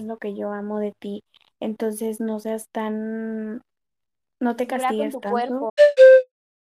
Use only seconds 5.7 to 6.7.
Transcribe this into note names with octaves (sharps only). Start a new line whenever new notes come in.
D5
C5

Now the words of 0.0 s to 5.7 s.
lo que yo amo de ti. Entonces no seas tan, no te castigues tanto.